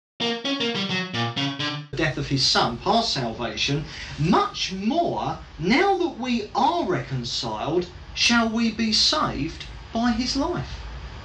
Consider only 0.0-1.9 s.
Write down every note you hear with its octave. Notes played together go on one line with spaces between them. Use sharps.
A#3
C#4
A#3
G3
F#3
A#2
C#3
D3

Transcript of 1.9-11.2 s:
death of his Son, past salvation, much more, now that we are reconciled, shall we be saved by his life.